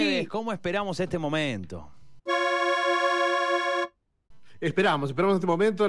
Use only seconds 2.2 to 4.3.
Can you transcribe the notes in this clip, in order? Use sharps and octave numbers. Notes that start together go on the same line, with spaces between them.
F4 C#5 C#6